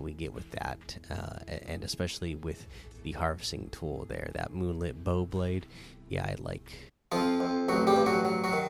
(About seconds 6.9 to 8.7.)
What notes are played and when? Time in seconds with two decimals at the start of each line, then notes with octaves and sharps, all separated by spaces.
7.12 F2 F3 F4
7.40 F2
7.69 A1 F#3 F#4
7.87 G3 G4
7.97 G2
8.06 F#3 F#4
8.25 F#3
8.44 F#3 F#4
8.53 D#3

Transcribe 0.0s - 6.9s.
we get with that, uh, and especially with the harvesting tool there, that moonlit bow blade. Yeah, I like